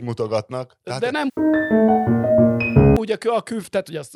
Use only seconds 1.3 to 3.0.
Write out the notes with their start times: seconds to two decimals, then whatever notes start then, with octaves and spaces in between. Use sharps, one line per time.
1.37 D#4
1.54 A6
1.71 A3
1.88 F#5
2.07 A#2
2.24 D#5
2.38 A#2
2.60 D#7
2.76 C#2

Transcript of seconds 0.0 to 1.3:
mutogatnak. Tehát de nem